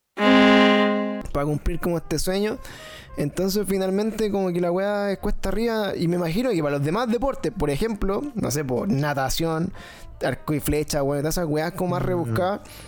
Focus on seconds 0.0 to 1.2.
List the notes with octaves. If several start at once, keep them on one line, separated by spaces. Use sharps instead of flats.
G#3 C4